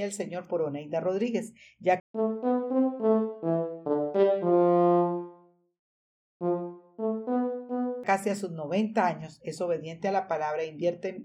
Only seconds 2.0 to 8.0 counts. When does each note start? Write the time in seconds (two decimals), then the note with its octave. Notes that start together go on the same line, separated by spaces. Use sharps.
2.15 A3
2.43 B3
2.71 C4
3.00 A3
3.43 E3
3.86 D3
4.14 G3
4.43 F3
6.41 F3
6.99 A3
7.27 B3
7.70 B3